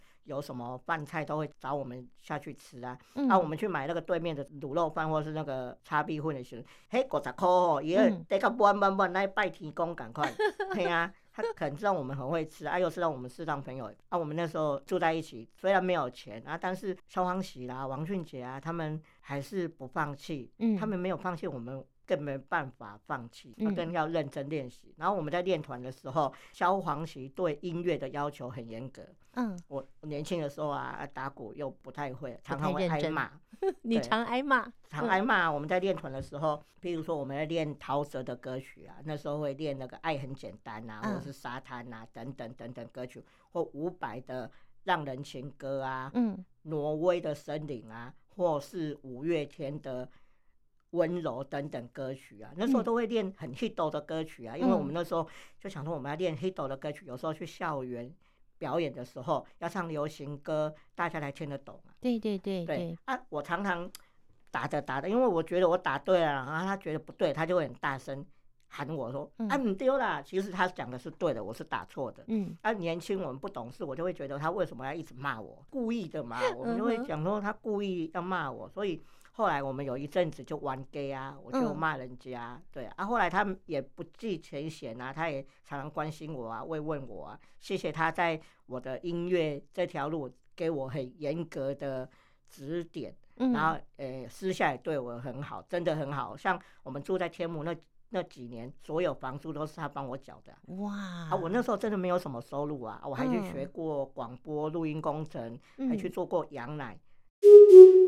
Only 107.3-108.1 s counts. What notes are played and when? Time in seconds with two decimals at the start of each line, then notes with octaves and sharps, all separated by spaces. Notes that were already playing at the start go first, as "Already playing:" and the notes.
107.44 G#4
107.70 F#4